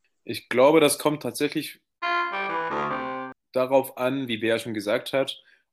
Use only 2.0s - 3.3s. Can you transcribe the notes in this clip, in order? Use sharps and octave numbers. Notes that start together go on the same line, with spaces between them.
F4
G3
E3
D2
C3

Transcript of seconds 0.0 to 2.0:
Ich glaube, das kommt tatsächlich